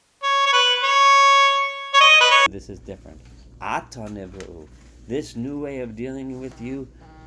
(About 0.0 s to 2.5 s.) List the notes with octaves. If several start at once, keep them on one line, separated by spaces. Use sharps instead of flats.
C#5
C#5
B4
C#5
C#5
D#5
B4
C#5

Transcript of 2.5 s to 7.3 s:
This is different. Ata This new way of dealing with you